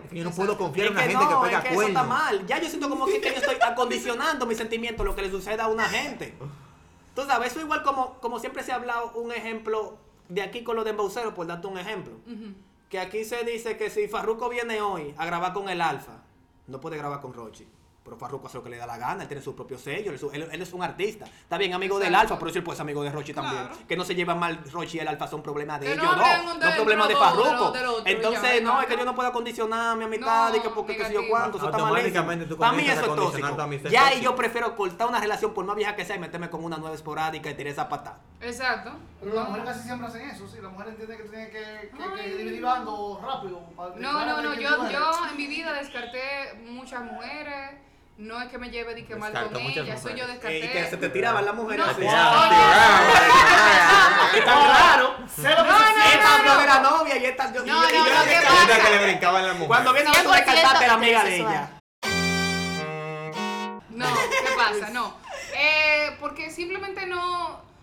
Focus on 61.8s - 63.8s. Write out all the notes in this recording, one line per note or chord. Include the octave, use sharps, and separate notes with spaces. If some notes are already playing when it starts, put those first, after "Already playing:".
F2 G4 G5 D6
D#3
G#3 F#4 A#4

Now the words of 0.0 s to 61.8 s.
Yo no puedo confiar Es en una que gente no, que pega es que eso está cuernos. mal. Ya yo siento como que, que yo estoy acondicionando mis sentimientos lo que le suceda a una gente. Tú sabes, eso igual como, como siempre se ha hablado un ejemplo de aquí con los de embauceros, por darte un ejemplo. Que aquí se dice que si Farruko viene hoy a grabar con el Alfa, no puede grabar con Rochi. Pero Farruko hace lo que le da la gana, él tiene su propio sello, él, es un- él- él es un artista. Está bien amigo del. Alfa, pero él puede ser amigo de Rochi también. Que no se llevan mal Rochi y el Alfa, son problemas de Que ellos no no, problemas de Farruko. Entonces, ya, no, es que yo no puedo condicionar mi amistad y que No, porque qué sé yo cuánto, eso está tú Para mí eso es tóxico. Ya, y yo prefiero cortar una relación por más vieja que sea y meterme con una nueva esporádica y tirar esa patada. Exacto. Pero las mujeres casi siempre hacen eso, sí. La mujer entiende que tiene que, que, que dividir bando rápido. para No, no, no, yo, yo en mi vida descarté muchas mujeres. No es que me lleve de que mal con ellas, soy yo mujeres. descarté. Y que se te tiraban las mujeres No, así. no, Está claro. Sé lo que No, no. Esta no, no no. era novia y esta yo. No, no, yo- no, ¿qué pasa? Mira que le brincaban la mujer. Cuando viene tú 100% descartaste la amiga de ella.